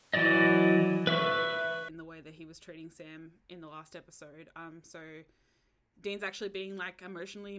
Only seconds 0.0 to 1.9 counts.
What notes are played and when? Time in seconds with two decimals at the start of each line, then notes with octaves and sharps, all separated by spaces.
0.14 E3 F#3 D5 D#5
1.07 B4 E5 C#6